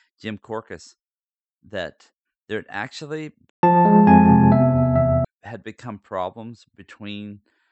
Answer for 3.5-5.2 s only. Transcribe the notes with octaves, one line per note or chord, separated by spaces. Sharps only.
F3 A5
G#3
F2 G#5
C3
B3 E5
E2
E2 E5